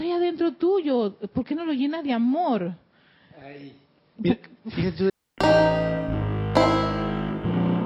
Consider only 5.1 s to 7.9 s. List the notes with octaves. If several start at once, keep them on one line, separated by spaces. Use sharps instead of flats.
A1 D#4 G4
G#1 G#2
C4 E4
A#2 F3 G#3